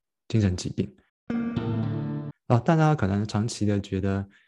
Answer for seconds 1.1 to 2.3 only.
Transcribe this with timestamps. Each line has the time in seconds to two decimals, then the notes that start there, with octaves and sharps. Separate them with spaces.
1.30 A#3
1.56 A2
1.83 D3